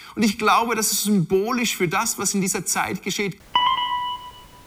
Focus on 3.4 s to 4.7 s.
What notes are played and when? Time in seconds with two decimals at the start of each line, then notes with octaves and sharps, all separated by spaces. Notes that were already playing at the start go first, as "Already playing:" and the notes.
3.55 B5
3.66 C6
3.77 B5